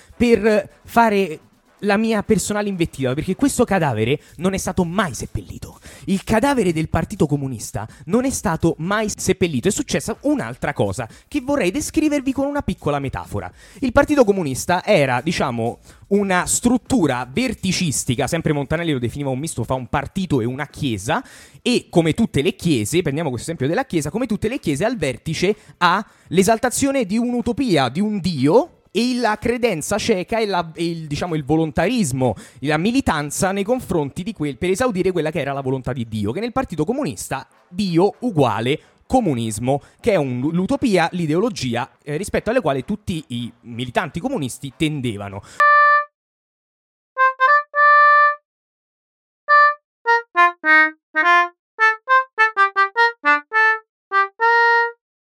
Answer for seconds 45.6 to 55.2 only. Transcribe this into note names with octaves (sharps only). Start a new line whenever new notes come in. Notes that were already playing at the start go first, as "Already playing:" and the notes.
Already playing: D5
C5
C5
D5
D5
D5
A#4
F4
D#4
D#4
F4
A4
C5
A4
G4
G4
A#4
D4
A4
G4
A#4